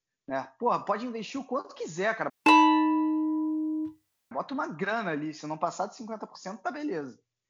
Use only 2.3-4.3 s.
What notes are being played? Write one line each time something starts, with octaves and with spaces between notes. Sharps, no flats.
D#4 A5 B5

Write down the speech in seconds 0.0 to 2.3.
Né? Porra, pode investir o quanto quiser, cara.